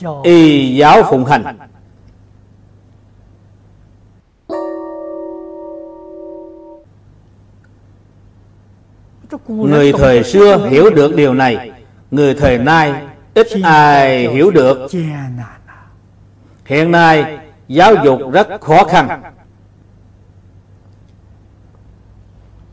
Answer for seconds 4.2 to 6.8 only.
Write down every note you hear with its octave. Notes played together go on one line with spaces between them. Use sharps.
E4 F#4 C#5 D5 A#5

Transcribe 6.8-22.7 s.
Người thời xưa hiểu được điều này. Người thời nay ít ai hiểu được hiện nay giáo dục rất khó khăn